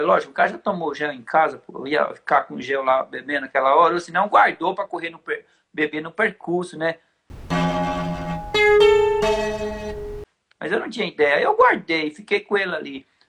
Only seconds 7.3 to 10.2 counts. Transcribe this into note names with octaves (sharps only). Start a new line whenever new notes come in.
E2
G#4
A4
G#3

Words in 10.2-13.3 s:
Mas eu não tinha ideia. Eu guardei, fiquei com ele ali.